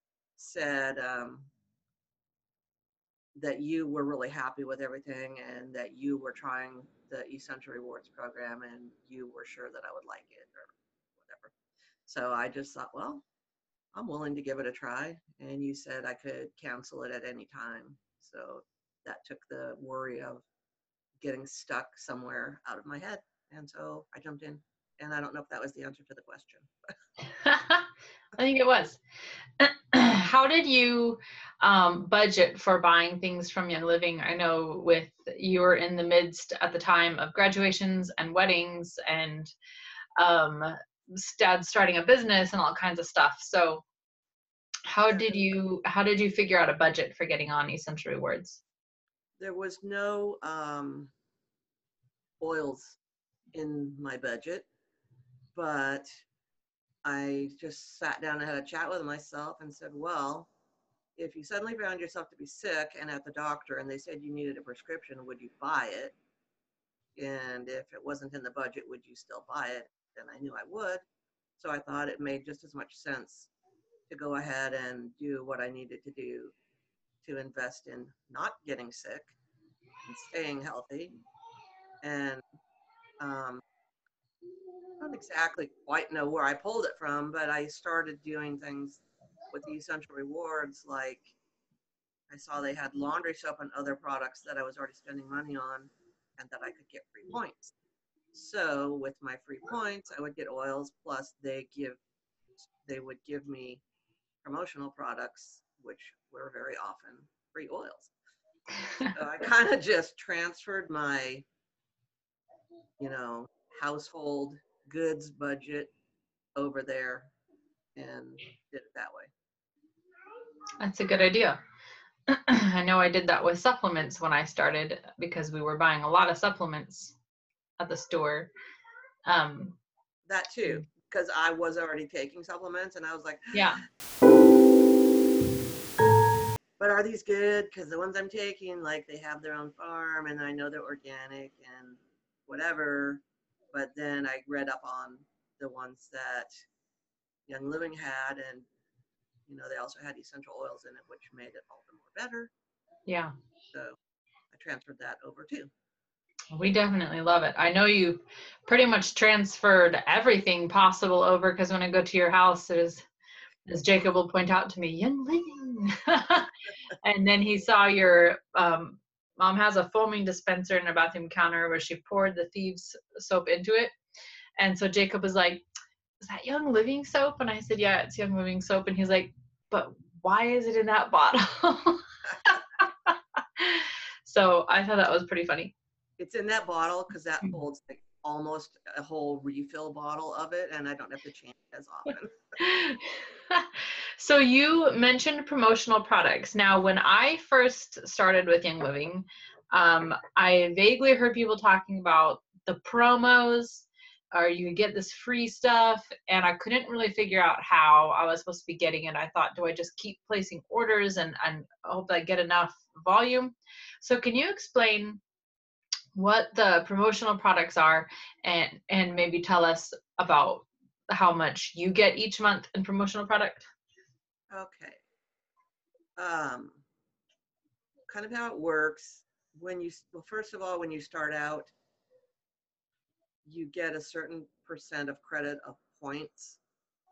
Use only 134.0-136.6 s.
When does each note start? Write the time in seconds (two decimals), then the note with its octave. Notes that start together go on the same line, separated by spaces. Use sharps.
134.22 C4 D#4 E4 G4 A4 B4
135.99 A2 A4 A#5 G#6